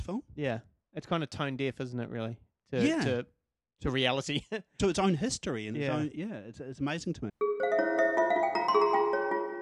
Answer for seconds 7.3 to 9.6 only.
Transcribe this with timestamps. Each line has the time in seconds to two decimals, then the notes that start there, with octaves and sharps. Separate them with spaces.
7.41 G#4
7.60 C5 F5
7.72 E5
7.79 E4 C#5
7.98 C5 E5
8.17 F4 E5
8.30 F5
8.36 F4
8.43 G5
8.55 F4 A#5
8.68 C6
8.75 G#4
8.81 A#5
8.93 F4 G5
9.13 C#5
9.31 F4